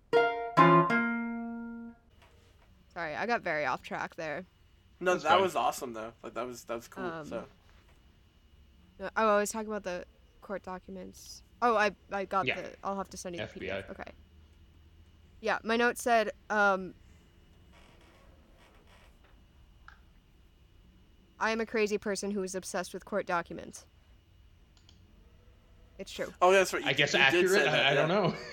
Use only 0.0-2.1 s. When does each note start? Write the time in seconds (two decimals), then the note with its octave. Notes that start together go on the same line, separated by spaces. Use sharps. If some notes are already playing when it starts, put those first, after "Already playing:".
0.13 A#4 F5
0.57 E3 F3 C#4 F4
0.90 A#3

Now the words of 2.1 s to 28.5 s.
Sorry, I got very off track there. No, That's that fine. was awesome though. Like that was that was cool. Um, so No, Oh, I was talking about the court documents. Oh, I I got Yeah. the. I'll have to send you the FBI. PDF. Okay. Yeah, my note said, um, I am a crazy person who is obsessed with court documents. It's true. oh that's right. You, I guess accurate. that, I, I don't know.